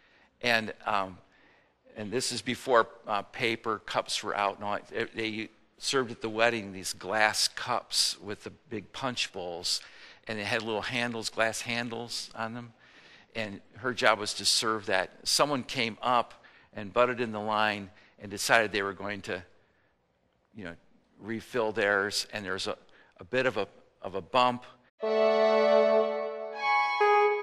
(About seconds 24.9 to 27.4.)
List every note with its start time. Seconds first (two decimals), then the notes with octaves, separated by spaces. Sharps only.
25.03 A3 D5 E5 F#5
26.55 G#5 B5 C#6
27.01 G#4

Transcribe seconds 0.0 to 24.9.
and um, and this is before uh, paper cups were out. And all, they served at the wedding these glass cups with the big punch bowls, and they had little handles, glass handles on them. And her job was to serve that. Someone came up and butted in the line and decided they were going to, you know, refill theirs. And there was a, a bit of a of a bump.